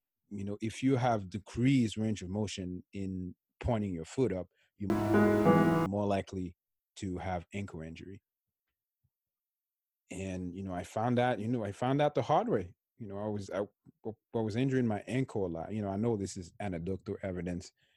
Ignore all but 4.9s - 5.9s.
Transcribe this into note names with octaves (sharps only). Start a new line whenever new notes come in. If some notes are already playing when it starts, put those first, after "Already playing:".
Already playing: G#2 E4
G#3
E3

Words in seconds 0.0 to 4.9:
you know, if you have decreased range of motion in pointing your foot up, you're